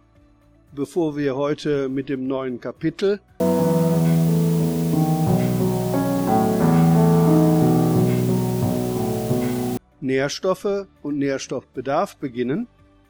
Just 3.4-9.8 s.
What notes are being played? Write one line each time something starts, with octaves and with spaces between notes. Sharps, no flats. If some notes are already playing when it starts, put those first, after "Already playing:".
Already playing: F#2 B3 E4
E3
E2
A3
E2
D#3
B1
F#3
C#4
A2
E2
A3
D#4
B2
B1
F#3
B1
A2
B2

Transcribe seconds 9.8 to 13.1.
Nährstoffe und Nährstoffbedarf beginnen,